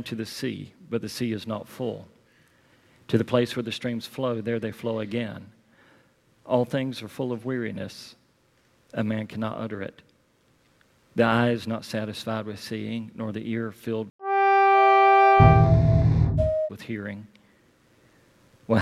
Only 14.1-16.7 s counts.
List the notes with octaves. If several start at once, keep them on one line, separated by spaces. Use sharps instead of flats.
G4
E5
D1 G1 D#2 A#2 D#3 E3
D#5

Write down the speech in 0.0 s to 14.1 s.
to the sea, but the sea is not full. To the place where the streams flow, there they flow again. All things are full of weariness. A man cannot utter it. The eye is not satisfied with seeing, nor the ear filled